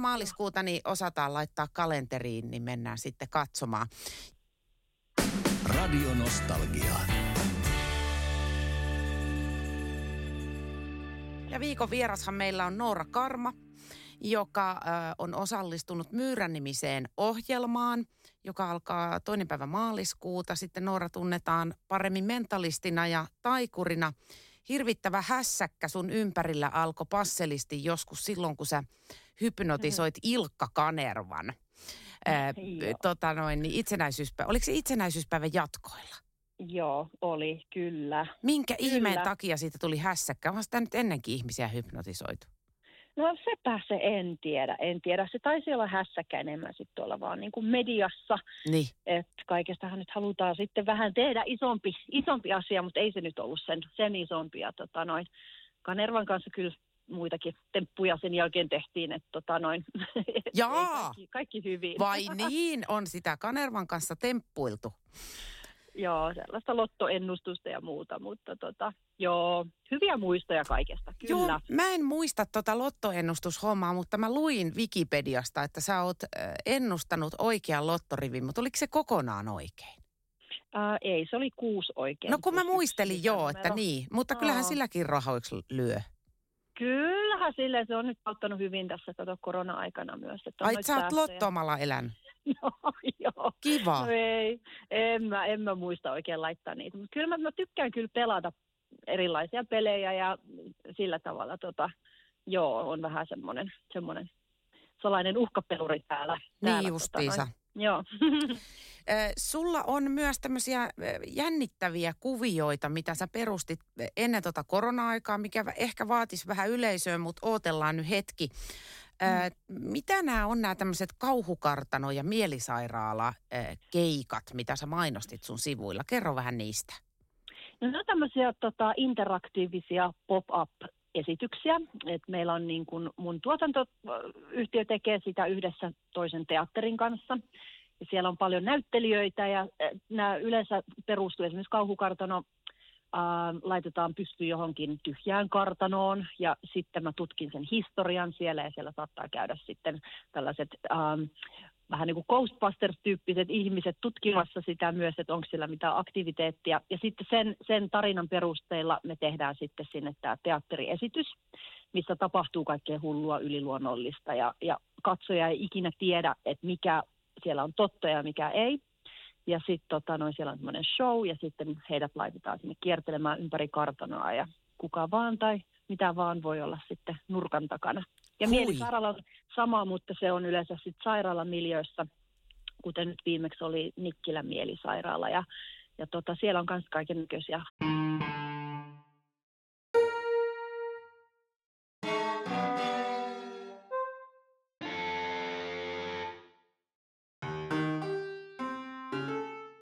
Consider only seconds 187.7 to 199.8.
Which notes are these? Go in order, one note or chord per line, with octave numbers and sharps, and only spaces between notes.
D#3
D3
A#4
G#3 A3 D#4
F2 A#2 B3
G3 A#3 D5
C5
F4 A4
D#2
D#3
G4
C4
C#3
A4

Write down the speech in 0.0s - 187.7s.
maaliskuuta niin osataan laittaa kalenteriin, niin mennään sitten katsomaan. Radio Nostalgia. Ja viikon vierashan meillä on Noora Karma, joka on osallistunut Myyrän-nimiseen ohjelmaan, joka alkaa toinen päivä maaliskuuta. Sitten Noora tunnetaan paremmin mentalistina ja taikurina. Hirvittävä hässäkkä sun ympärillä alkoi passelisti joskus silloin, kun sä hypnotisoit Ilkka Kanervan. Ää, tota noin, niin itsenäisyyspäivä. Oliko se itsenäisyyspäivän jatkoilla? Joo, oli, kyllä. Minkä kyllä. ihmeen takia siitä tuli hässäkkä? Onhan sitä nyt ennenkin ihmisiä hypnotisoitu? No sepä se en tiedä, en tiedä. Se taisi olla hässäkkä enemmän sitten tuolla vaan niin kuin mediassa. Niin. Että kaikestahan nyt halutaan sitten vähän tehdä isompi, isompi asia, mutta ei se nyt ollut sen, sen isompi. Ja tota noin, Kanervan kanssa kyllä muitakin temppuja sen jälkeen tehtiin, että tota noin, Jaa. kaikki, kaikki hyvin. Vai niin, on sitä Kanervan kanssa temppuiltu. Joo, sellaista lottoennustusta ja muuta, mutta tota, joo, hyviä muistoja kaikesta, kyllä. Joo, mä en muista tota lottoennustushommaa, mutta mä luin Wikipediasta, että sä oot ennustanut oikean lottorivin, mutta oliko se kokonaan oikein? Uh, ei, se oli kuusi oikein. No kun mä muistelin joo, että niin, mutta kyllähän silläkin rahoiksi lyö. Kyllähän sille se on nyt auttanut hyvin tässä tota korona-aikana myös. Että Ai sä oot lottomalla elänyt? Joo, joo. Kiva. No ei, en mä, en mä muista oikein laittaa niitä. Mutta kyllä mä, mä tykkään kyllä pelata erilaisia pelejä ja sillä tavalla tota, joo, on vähän semmoinen, semmoinen salainen uhkapeluri täällä. Niin täällä, tota justiinsa. Tota, Joo. Sulla on myös tämmöisiä jännittäviä kuvioita, mitä sä perustit ennen tota korona-aikaa, mikä ehkä vaatisi vähän yleisöä, mutta ootellaan nyt hetki. Mm. Mitä nämä on nämä tämmöiset kauhukartano- ja mielisairaala-keikat, mitä sä mainostit sun sivuilla? Kerro vähän niistä. No nämä on tämmöisiä tota, interaktiivisia pop-up esityksiä. Et meillä on niin kun mun tuotantoyhtiö tekee sitä yhdessä toisen teatterin kanssa. Ja siellä on paljon näyttelijöitä ja nämä yleensä perustuu esimerkiksi kauhukartano äh, laitetaan pysty johonkin tyhjään kartanoon ja sitten mä tutkin sen historian siellä ja siellä saattaa käydä sitten tällaiset ähm, vähän niin kuin Ghostbusters-tyyppiset ihmiset tutkimassa sitä myös, että onko sillä mitään aktiviteettia. Ja sitten sen, sen tarinan perusteella me tehdään sitten sinne tämä teatteriesitys, missä tapahtuu kaikkea hullua yliluonnollista ja, ja katsoja ei ikinä tiedä, että mikä siellä on totta ja mikä ei. Ja sitten tota, noin siellä on semmoinen show ja sitten heidät laitetaan sinne kiertelemään ympäri kartanoa ja kuka vaan tai mitä vaan voi olla sitten nurkan takana. Ja Hui. mielisairaala on sama, mutta se on yleensä sitten sairaalamiljöissä, kuten nyt viimeksi oli Nikkilän mielisairaala. Ja, ja tota, siellä on myös kaikenlaisia